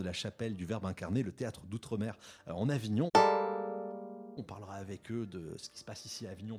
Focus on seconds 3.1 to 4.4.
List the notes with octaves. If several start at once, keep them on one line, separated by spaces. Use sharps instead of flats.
G3 G#3 A#3 A4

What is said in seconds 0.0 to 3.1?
de la chapelle du Verbe incarné, le théâtre d'outre-mer euh, en Avignon.